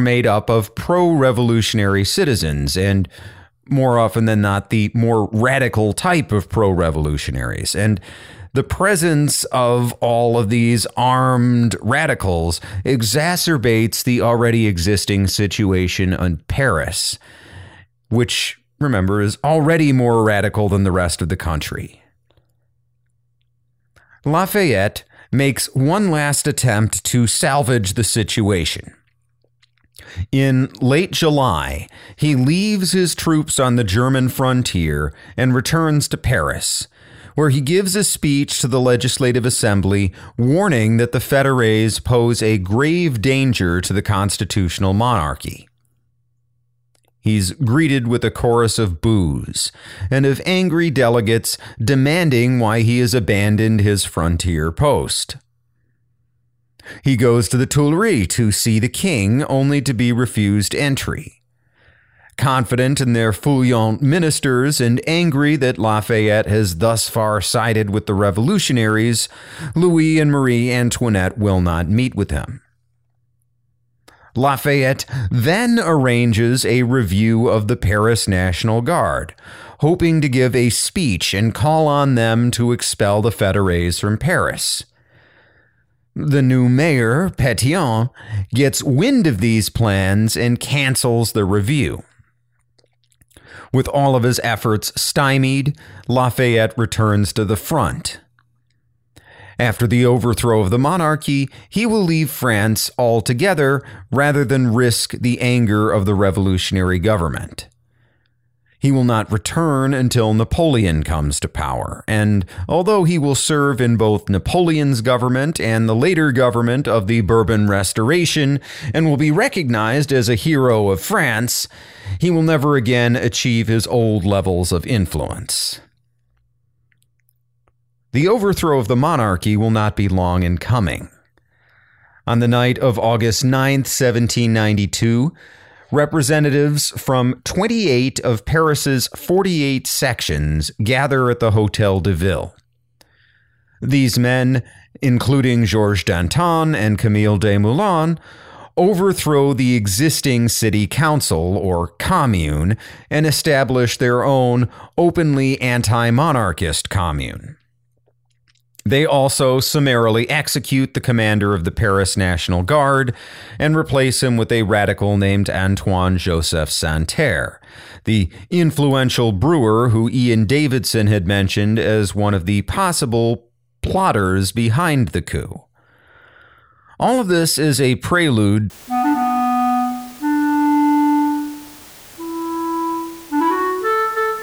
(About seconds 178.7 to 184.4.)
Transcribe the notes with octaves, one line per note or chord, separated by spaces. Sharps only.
B3
D4
B3
D4
E4
D4
E4
F#4
A4
A4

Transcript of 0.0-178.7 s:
made up of pro revolutionary citizens and more often than not, the more radical type of pro revolutionaries. And the presence of all of these armed radicals exacerbates the already existing situation in Paris, which, remember, is already more radical than the rest of the country. Lafayette makes one last attempt to salvage the situation. In late July, he leaves his troops on the German frontier and returns to Paris, where he gives a speech to the Legislative Assembly warning that the Federes pose a grave danger to the constitutional monarchy. He's greeted with a chorus of boos and of angry delegates demanding why he has abandoned his frontier post. He goes to the Tuileries to see the king, only to be refused entry. Confident in their feuillant ministers and angry that Lafayette has thus far sided with the revolutionaries, Louis and Marie Antoinette will not meet with him. Lafayette then arranges a review of the Paris National Guard, hoping to give a speech and call on them to expel the Federes from Paris. The new mayor, Pétion, gets wind of these plans and cancels the review. With all of his efforts stymied, Lafayette returns to the front. After the overthrow of the monarchy, he will leave France altogether rather than risk the anger of the revolutionary government. He will not return until Napoleon comes to power, and although he will serve in both Napoleon's government and the later government of the Bourbon Restoration and will be recognized as a hero of France, he will never again achieve his old levels of influence. The overthrow of the monarchy will not be long in coming. On the night of August 9, 1792, Representatives from 28 of Paris's 48 sections gather at the Hotel de Ville. These men, including Georges Danton and Camille Desmoulins, overthrow the existing city council or commune and establish their own openly anti monarchist commune. They also summarily execute the commander of the Paris National Guard and replace him with a radical named Antoine Joseph Santerre, the influential brewer who Ian Davidson had mentioned as one of the possible plotters behind the coup. All of this is a prelude